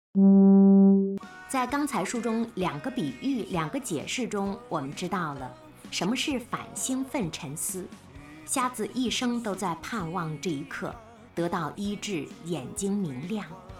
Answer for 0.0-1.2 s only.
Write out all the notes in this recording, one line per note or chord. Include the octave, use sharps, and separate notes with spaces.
G3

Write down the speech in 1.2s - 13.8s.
在刚才书中两个比喻、两个解释中，我们知道了什么是反兴奋沉思。瞎子一生都在盼望这一刻。得到医治，眼睛明亮。